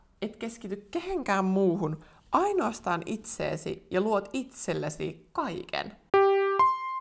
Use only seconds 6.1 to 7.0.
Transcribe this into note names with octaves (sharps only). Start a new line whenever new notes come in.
G4
C6